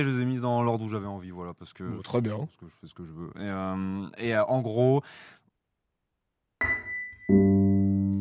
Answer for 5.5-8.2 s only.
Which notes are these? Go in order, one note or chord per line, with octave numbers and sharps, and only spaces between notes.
B6
G2